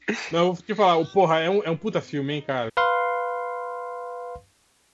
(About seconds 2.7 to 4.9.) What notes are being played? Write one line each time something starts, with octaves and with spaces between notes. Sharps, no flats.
B4 F5 C6